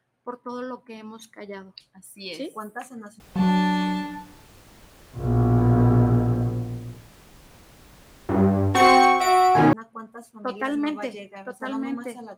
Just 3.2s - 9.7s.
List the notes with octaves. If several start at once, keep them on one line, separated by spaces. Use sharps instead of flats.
F#3 D4 A5
A#1 B2
G2
C4 F#4 C#6 C#7
F#4 E5 D7
B2 D#3 C#4 G#5